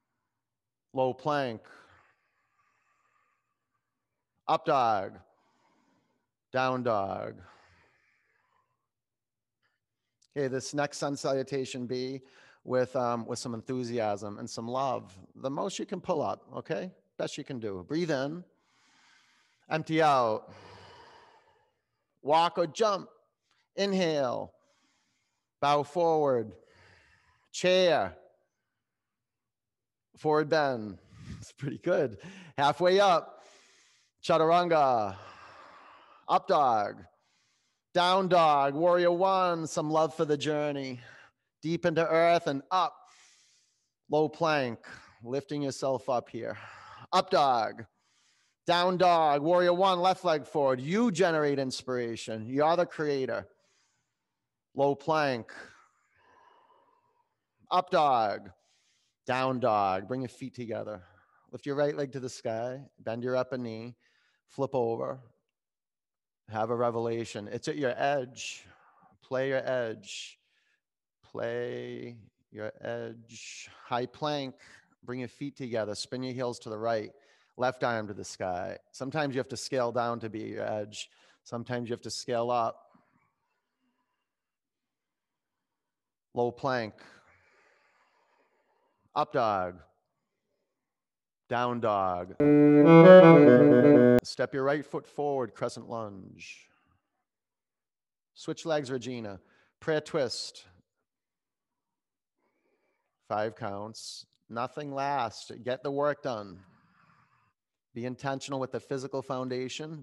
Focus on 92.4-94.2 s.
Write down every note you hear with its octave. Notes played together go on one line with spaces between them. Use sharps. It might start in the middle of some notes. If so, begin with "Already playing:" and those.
Already playing: D3
E3
F#3
E3
D3
B2
D3
B2
D3
B2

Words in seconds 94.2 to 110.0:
Step your right foot forward, crescent lunge. Switch legs, Regina. Prayer twist. Five counts. Nothing lasts. Get the work done. Be intentional with the physical foundation.